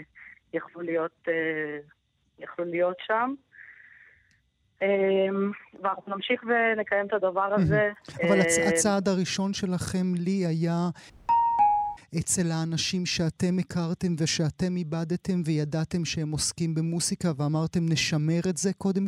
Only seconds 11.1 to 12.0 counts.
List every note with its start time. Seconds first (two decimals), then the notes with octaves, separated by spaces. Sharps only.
11.29 A#5
11.59 G#5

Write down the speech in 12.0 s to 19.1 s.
אצל האנשים שאתם הכרתם ושאתם איבדתם וידעתם שהם עוסקים במוסיקה ואמרתם נשמר את זה קודם